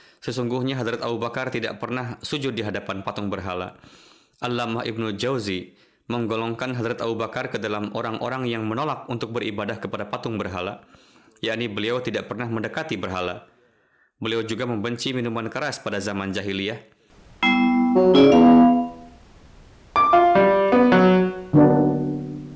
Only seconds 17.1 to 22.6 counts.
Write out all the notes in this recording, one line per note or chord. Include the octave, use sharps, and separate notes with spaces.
G3 B3 E4
F#3
C#3 D#4 E4 D5
E2 F5 B5
D6
F4
G3
B3
F#3
D3 D#3 F#3 A#3 B3 D4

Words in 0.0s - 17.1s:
sesungguhnya Hadrat Abu Bakar tidak pernah sujud di hadapan patung berhala. Allamah Ibnu Jauzi menggolongkan Hadrat Abu Bakar ke dalam orang-orang yang menolak untuk beribadah kepada patung berhala, yakni beliau tidak pernah mendekati berhala. Beliau juga membenci minuman keras pada zaman jahiliyah.